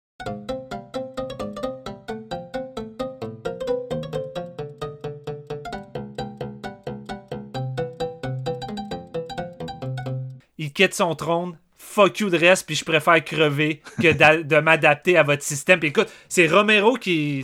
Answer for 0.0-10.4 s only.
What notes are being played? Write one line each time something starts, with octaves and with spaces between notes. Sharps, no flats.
F#5
G#2 F5
C4 E5
G3 F5
C4 E5
C4 D#5
C#5
G#2 D5
D5
C4 D#5
G3 E5
A3 F#5
F3 G5
C4 F#5
A3 E5
C4 D#5
A2
F3 A#4
C5
C4 B4
D#2 C5
C#5
D3 C5
F3 C#5
D3
D3 D#5
D3
D3
D3
F5
G3 F#5
C#2
C#2 G5
C#2
G3 F#5
C#2
G3 F#5
C#2
C3 G5
E3 F#5
E3 G5
C3 F#5
E3 G5
G5
G#3
G5
F2 G5
E3
G5
F3 F#5
E2
G5
C3
F#5
C3